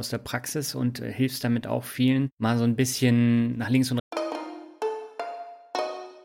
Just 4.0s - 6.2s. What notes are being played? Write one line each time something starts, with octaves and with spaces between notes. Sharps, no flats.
E4 D#5
D#4 F4
A4
F5
F#4 D#5